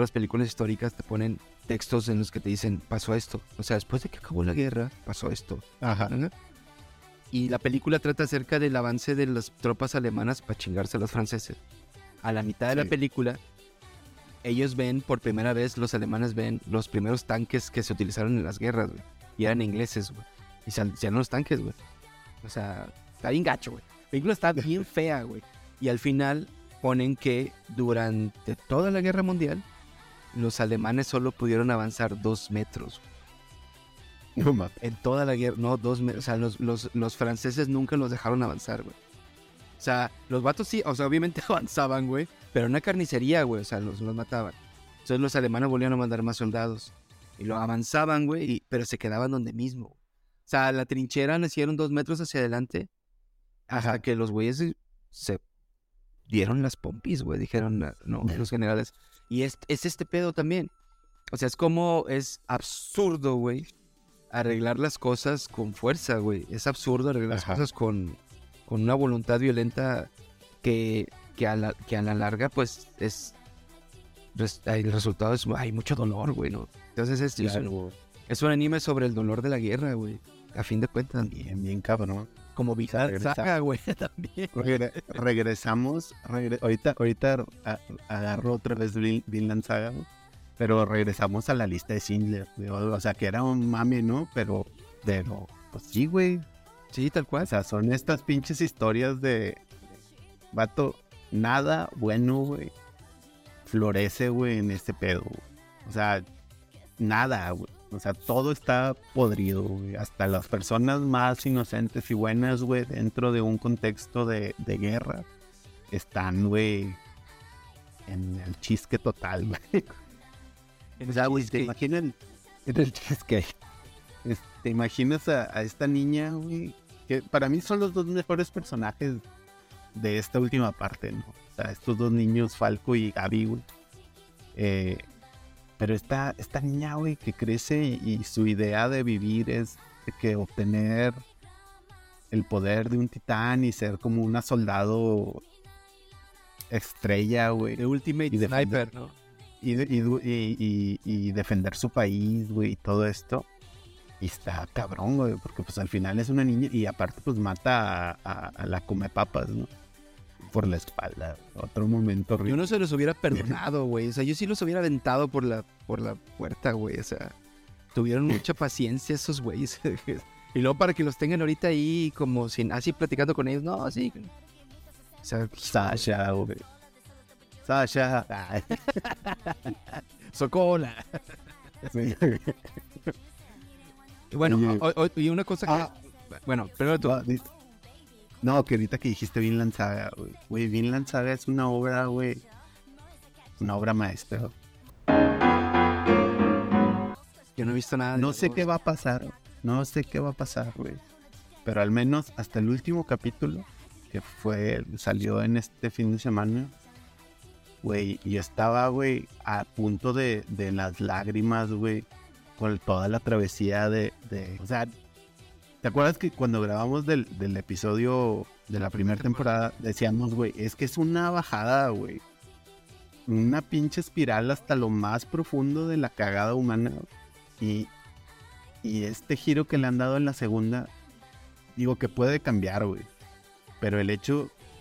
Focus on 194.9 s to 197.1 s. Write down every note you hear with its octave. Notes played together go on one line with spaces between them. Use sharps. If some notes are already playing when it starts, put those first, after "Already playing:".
D#2 C#3 G#3 D#4
F2 F3 B3
F2 F3 B3
G#2 F3 A#3 C#4 F4
G#2 F3 A#3 C#4 F4
G#2 F#3 B3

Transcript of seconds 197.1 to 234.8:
Yo no he visto nada. de No sé qué va a pasar. No sé qué va a pasar, güey. Pero al menos hasta el último capítulo, que fue, salió en este fin de semana, güey, y estaba, güey, a punto de, de las lágrimas, güey, con toda la travesía de, de- O sea, ¿te acuerdas que cuando grabamos del, del episodio de la primera temporada, decíamos, güey, es que es una bajada, güey. Una pinche espiral hasta lo más profundo de la cagada humana. Y, y este giro que le han dado en la segunda, digo que puede cambiar, güey. Pero el hecho,